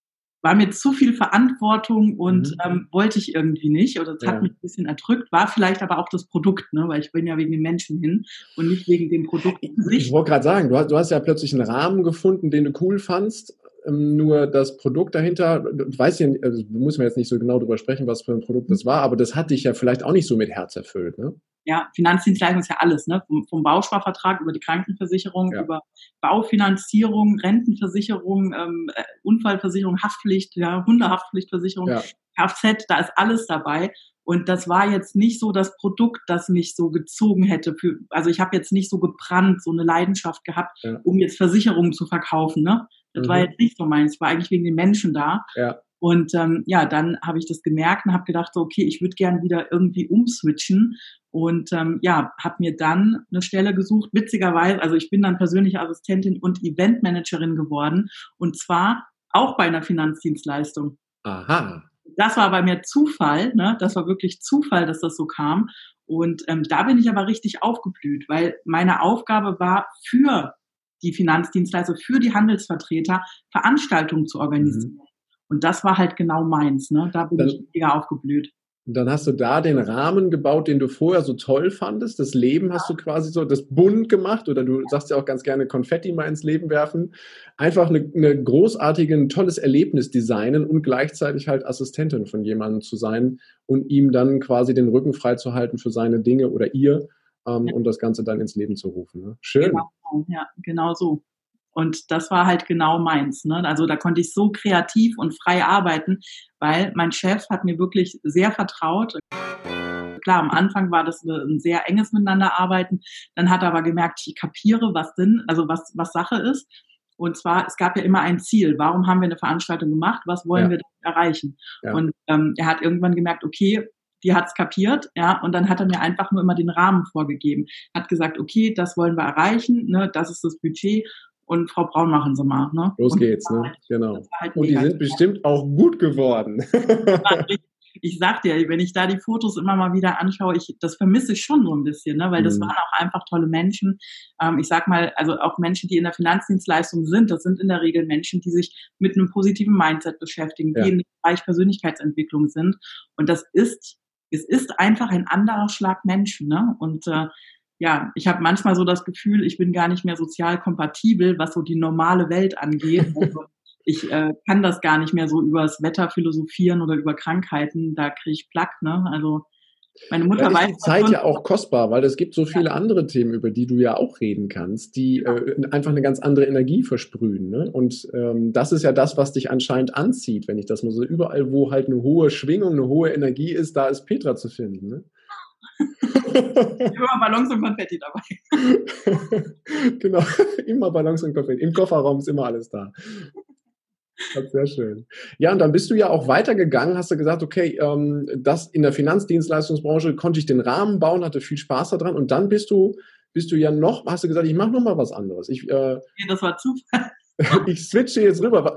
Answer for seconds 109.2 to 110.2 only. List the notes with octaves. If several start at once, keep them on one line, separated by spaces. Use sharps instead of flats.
C3 F#3 A#3
F2 A#2 A4 B4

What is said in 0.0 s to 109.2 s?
war mir zu viel Verantwortung und mhm. ähm, wollte ich irgendwie nicht oder es ja. hat mich ein bisschen erdrückt, war vielleicht aber auch das Produkt, ne, weil ich bin ja wegen den Menschen hin und nicht wegen dem Produkt. Ich wollte gerade sagen, du hast, du hast ja plötzlich einen Rahmen gefunden, den du cool fandst, ähm, nur das Produkt dahinter, du weißt ja, also, muss man jetzt nicht so genau drüber sprechen, was für ein Produkt das war, aber das hat dich ja vielleicht auch nicht so mit Herz erfüllt, ne? Ja, Finanzdienstleistung ist ja alles, ne? Vom, vom Bausparvertrag über die Krankenversicherung, ja. über Baufinanzierung, Rentenversicherung, ähm, äh, Unfallversicherung, Haftpflicht, ja, Hundehaftpflichtversicherung, ja. Kfz, da ist alles dabei. Und das war jetzt nicht so das Produkt, das mich so gezogen hätte. Für, also ich habe jetzt nicht so gebrannt, so eine Leidenschaft gehabt, ja. um jetzt Versicherungen zu verkaufen. Ne? Das mhm. war jetzt nicht so meins. Ich war eigentlich wegen den Menschen da. Ja. Und ähm, ja, dann habe ich das gemerkt und habe gedacht, so, okay, ich würde gern wieder irgendwie umswitchen und ähm, ja, habe mir dann eine Stelle gesucht. Witzigerweise, also ich bin dann persönliche Assistentin und Eventmanagerin geworden und zwar auch bei einer Finanzdienstleistung. Aha. Das war bei mir Zufall, ne? Das war wirklich Zufall, dass das so kam. Und ähm, da bin ich aber richtig aufgeblüht, weil meine Aufgabe war, für die Finanzdienstleister, für die Handelsvertreter Veranstaltungen zu organisieren. Mhm. Und das war halt genau meins. Ne? Da bin dann, ich mega aufgeblüht. Dann hast du da den Rahmen gebaut, den du vorher so toll fandest. Das Leben hast du quasi so, das bunt gemacht oder du sagst ja auch ganz gerne Konfetti mal ins Leben werfen. Einfach eine, eine großartige, ein tolles Erlebnis designen und gleichzeitig halt Assistentin von jemandem zu sein und ihm dann quasi den Rücken frei zu halten für seine Dinge oder ihr ähm, ja. und das Ganze dann ins Leben zu rufen. Ne? Schön. Genau, ja, genau so. Und das war halt genau meins. Ne? Also da konnte ich so kreativ und frei arbeiten, weil mein Chef hat mir wirklich sehr vertraut.